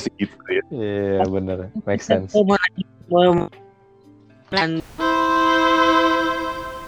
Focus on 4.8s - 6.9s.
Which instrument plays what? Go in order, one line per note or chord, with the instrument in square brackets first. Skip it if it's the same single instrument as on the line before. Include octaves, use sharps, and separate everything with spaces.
[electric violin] E4 C5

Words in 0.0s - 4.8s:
sih gitu ya. iya bener make sense kan